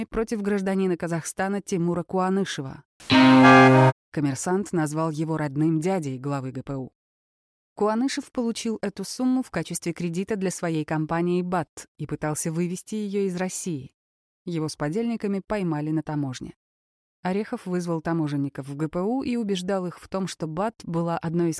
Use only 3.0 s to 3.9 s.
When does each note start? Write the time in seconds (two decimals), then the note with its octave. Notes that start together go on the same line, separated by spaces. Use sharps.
3.13 C3 D#4
3.43 G4 C5 F5 G#5
3.73 D#4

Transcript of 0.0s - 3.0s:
против гражданина Казахстана Тимура Куанышева.